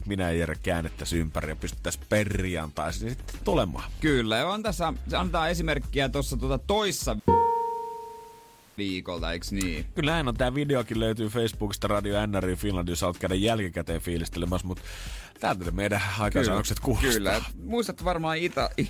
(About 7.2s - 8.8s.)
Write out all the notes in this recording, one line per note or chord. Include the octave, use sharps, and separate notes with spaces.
A4 A#4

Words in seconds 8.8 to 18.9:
viikolta, eiks niin? Kyllä näin on. Tämä videokin löytyy Facebookista Radio NRI Finland, jos olet käydä jälkikäteen fiilistelemässä, mutta täältä ne meidän aikaansaannokset kuulostaa. Kyllä. Muistat varmaan Ita-